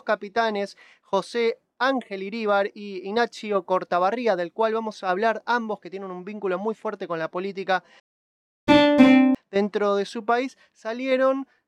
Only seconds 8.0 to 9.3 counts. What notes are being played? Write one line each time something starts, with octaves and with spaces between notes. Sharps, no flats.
D4
C4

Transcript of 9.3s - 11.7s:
dentro de su país, salieron